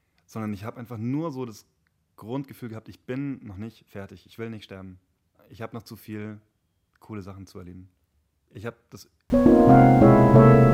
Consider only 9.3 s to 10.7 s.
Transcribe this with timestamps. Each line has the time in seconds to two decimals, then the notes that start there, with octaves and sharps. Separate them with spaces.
9.32 B3 C#5
9.46 A#3 C4 D#4 F4
9.67 C3 G#3 C4 F5 F#5
10.01 B2 G#3 E4 G#4 C#5 E5
10.34 C3 A3 A#3 A4 C#5 E5